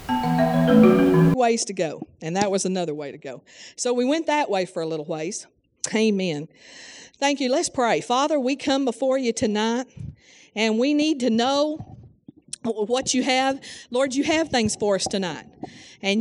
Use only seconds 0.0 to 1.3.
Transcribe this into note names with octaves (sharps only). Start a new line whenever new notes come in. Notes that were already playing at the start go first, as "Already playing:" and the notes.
B3 A5
E3 F#5
B3 E5
E3 C#5
A3 C#4 B4
F#3 F#4
C#4
E3